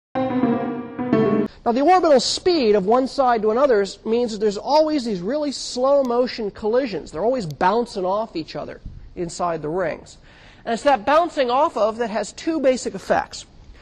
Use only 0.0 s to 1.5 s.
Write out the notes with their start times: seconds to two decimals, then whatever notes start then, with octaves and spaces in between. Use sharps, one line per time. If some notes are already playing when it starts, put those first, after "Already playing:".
0.15 C4
0.30 B3
0.43 A#3
0.99 B3
1.13 A3
1.26 G#3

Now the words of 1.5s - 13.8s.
Now the orbital speed of one side to another means that there's always these really slow motion collisions. They're always bouncing off each other inside the rings. And it's that bouncing off of that has two basic effects.